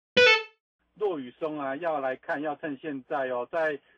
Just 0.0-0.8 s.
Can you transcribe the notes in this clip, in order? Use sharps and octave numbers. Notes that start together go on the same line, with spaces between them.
B4
A4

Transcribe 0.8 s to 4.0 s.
落雨松啊，要来看要趁现在哦，在